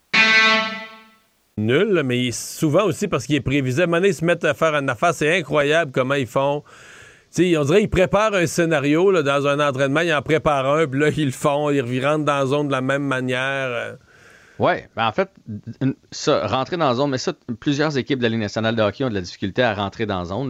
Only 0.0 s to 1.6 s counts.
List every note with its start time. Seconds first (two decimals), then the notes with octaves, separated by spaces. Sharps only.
0.15 A3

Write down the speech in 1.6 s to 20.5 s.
nul, là, mais souvent aussi parce qu'il est prévisible. À un ils se mettent à faire une affaire, c'est incroyable comment ils font. Tu sais, on dirait qu'ils préparent un scénario là, dans un entraînement, ils en préparent un, puis là, ils le font, ils rentrent dans la zone de la même manière. Oui, ben en fait, ça, rentrer dans la zone, mais ça, plusieurs équipes de la Ligue nationale de hockey ont de la difficulté à rentrer dans la zone.